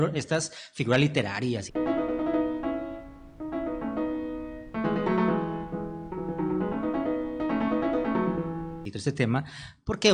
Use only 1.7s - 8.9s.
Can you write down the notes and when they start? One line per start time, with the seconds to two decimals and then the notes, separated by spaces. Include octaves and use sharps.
1.75 B3 D#4
1.86 C#4 E4
1.97 B3 D#4
2.08 B3 D#4
2.19 D#4
2.26 E4
2.33 B3 D#4
2.63 C#4 E4
3.40 D#4
3.52 C#4 E4
3.66 B3 D#4
3.81 A3 C#4
3.96 B3 D#4
4.74 A3
4.84 E3 G#3
4.95 G#3 B3
5.06 F#3 A3
5.17 F#3 A3
5.28 E3 G#3
5.72 E3 G#3
6.12 F#3
6.17 E3
6.28 E3
6.38 D#3 F#3
6.50 D#3 F#3
6.60 G#3 B3
6.71 A3 C#4
6.83 B3 D#4
6.94 C#4 E4
7.05 B3 D#4
7.40 D#4
7.49 A3 C#4
7.60 A3 C#4
7.71 B3 D#4
7.82 C#4 E4
7.93 B3 D#4
8.05 A3 C#4
8.15 F#3 A3
8.27 E3
8.37 E3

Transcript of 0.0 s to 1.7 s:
estas figuras literarias